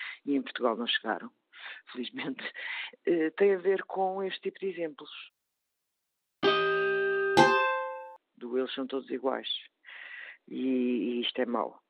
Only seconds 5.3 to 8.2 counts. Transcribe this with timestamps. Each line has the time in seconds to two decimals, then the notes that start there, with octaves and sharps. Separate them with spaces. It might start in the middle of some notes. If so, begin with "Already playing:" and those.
6.44 G4 D#5
7.37 C5 A5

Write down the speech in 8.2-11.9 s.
do eles são todos iguais. E, e isto é mau.